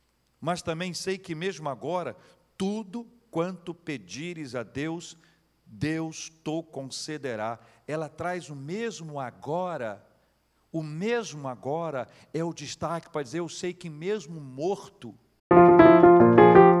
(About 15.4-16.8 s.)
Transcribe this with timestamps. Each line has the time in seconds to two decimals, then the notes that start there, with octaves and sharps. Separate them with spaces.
15.51 F3
15.57 F4
15.68 F3
15.79 E4
15.85 F3
16.03 F3 F4
16.20 A#2 F4
16.37 F3 G#4
16.55 F3 G4